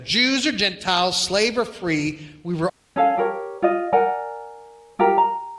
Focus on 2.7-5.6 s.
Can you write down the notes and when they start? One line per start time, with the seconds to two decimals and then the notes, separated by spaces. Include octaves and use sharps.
2.96 C#4 A4 F5 G#5
3.17 G4 A#4 C#5
3.62 F4 D#5
3.93 A#4 D5 F#5 G#5
4.99 F4 G4 A#4 A#5
5.18 A#5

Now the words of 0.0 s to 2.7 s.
Jews or Gentiles, slave or free. We were